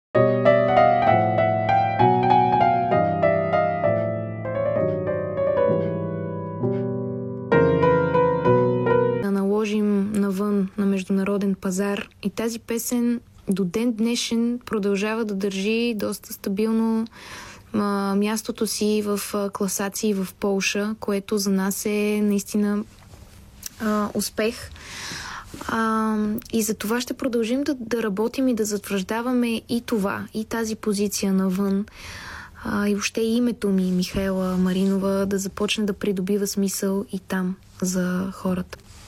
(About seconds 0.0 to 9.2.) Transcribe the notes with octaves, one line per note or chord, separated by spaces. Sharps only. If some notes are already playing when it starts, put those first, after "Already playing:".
B2 G3 C#5 D#5
D5 E5
F#5
D#5 F5
G5
A2 F3 E5 F#5
E5 F#5
F5 G5
B2 F#3 F#5 G#5
G5
F#5 G#5
G#5
F5 G5
G2 E3 G3 D#5 F5
D5 E5
D#5 F5
A2 F3 D5 E5
C5
C#5
D5
G2 D#3 F#3 C#5 D#5
C5 D5
C#5
D5
B4 C#5
G#2 E3 G3
B2 G3
F2 C#3 E3 A#4 C5
B4
B4
B2 F#3 B4
A#4
B4